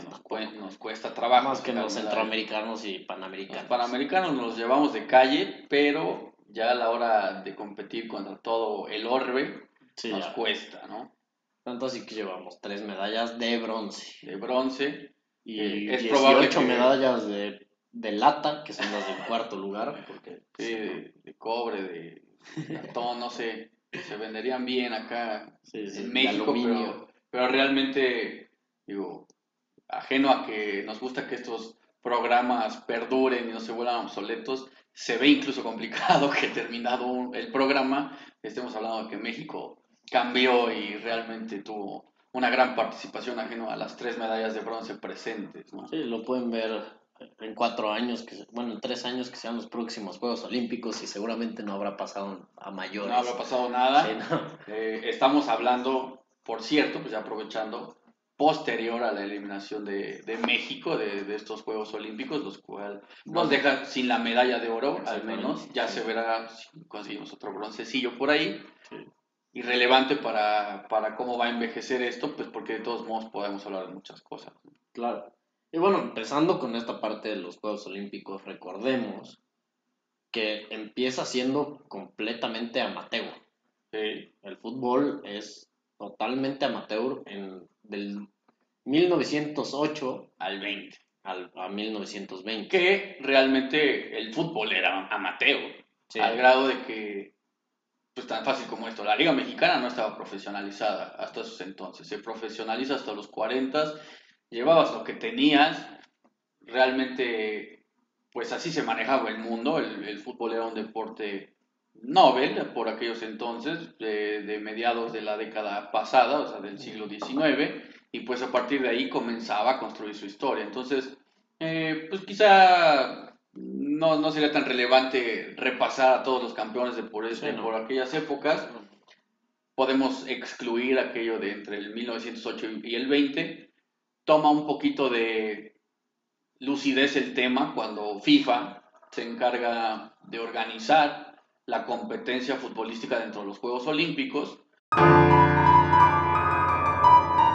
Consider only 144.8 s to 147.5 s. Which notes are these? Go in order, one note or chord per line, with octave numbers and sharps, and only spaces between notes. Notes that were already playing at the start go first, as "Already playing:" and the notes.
D#6
F2 D3 F3 D6
B5
A#5
B5
B5
D6
D#6
D#6
D6
D6
B5
A#5